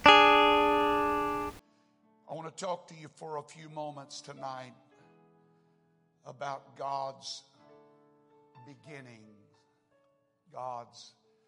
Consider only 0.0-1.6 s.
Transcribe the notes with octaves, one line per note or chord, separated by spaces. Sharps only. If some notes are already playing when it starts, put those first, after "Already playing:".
D4 G#4